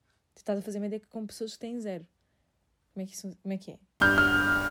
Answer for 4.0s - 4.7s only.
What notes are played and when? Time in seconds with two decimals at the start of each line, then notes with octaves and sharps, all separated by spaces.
4.01 G2 F6 G6
4.18 F6